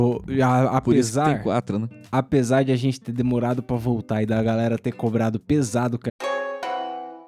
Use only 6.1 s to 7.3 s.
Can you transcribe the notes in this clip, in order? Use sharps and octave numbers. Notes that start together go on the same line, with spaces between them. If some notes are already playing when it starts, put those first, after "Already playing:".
C4 G#4 C#5
E3 C4 F#5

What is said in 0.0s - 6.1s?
Apesar, tem quatro, né? apesar de a gente ter demorado pra voltar e da galera ter cobrado pesado que